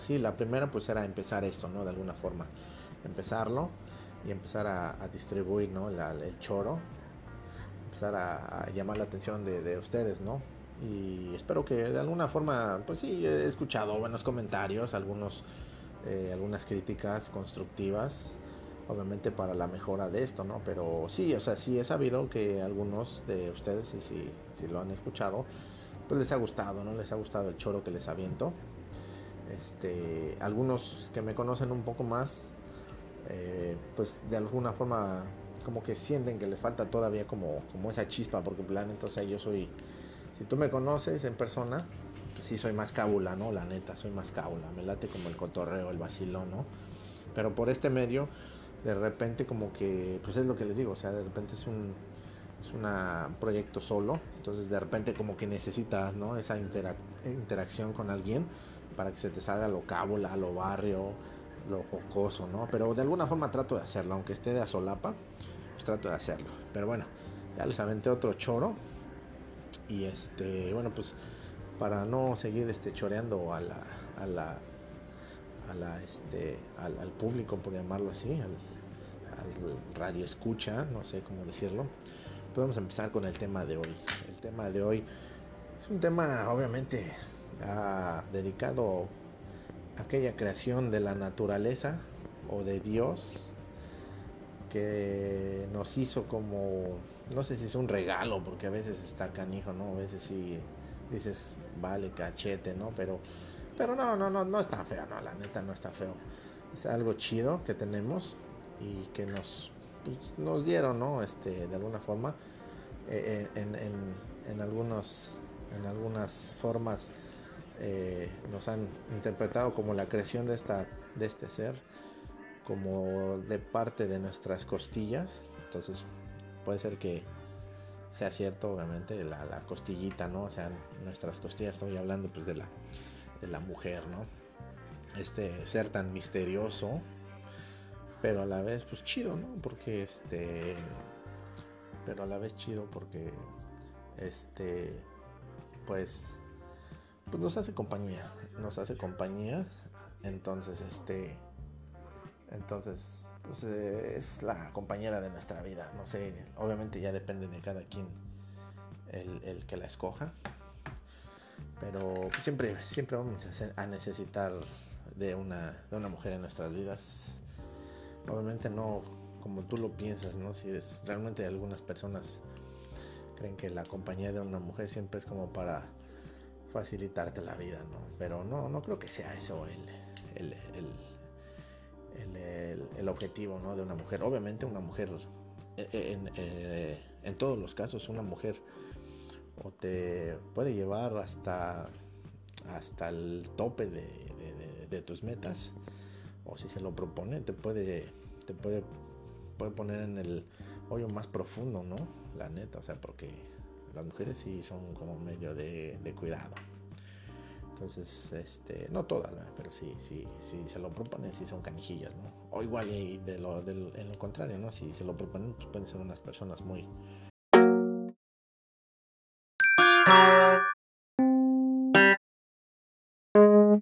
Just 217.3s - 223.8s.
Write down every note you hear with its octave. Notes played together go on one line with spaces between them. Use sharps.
F#3 A#3
G6 D7
F4 D6 F#6 G#6
C3 F#3 D6 A6
C4
G3
G#3